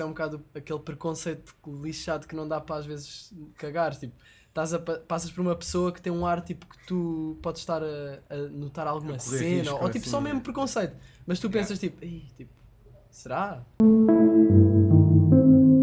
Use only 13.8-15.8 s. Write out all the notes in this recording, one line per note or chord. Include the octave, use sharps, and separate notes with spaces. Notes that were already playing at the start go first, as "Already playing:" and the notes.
Already playing: A3
E4
G2
D#3
C4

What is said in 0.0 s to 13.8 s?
é um bocado aquele preconceito lixado que não dá para às vezes cagar. Tipo, estás a, pa- passas por uma pessoa que tem um ar tipo que tu podes estar a, a notar alguma A cena risco, ou tipo assim, só mesmo yeah. preconceito. Mas tu Yeah. pensas tipo, "Ih, tipo, será?